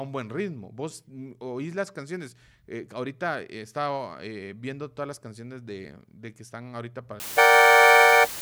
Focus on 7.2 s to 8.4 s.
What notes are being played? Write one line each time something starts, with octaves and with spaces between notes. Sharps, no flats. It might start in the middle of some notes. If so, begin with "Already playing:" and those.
A#4 D5 F#5 G5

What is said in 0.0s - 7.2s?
Un buen ritmo. Vos mm, oís las canciones. Eh, ahorita he estado eh, viendo todas las canciones de, de, que están ahorita para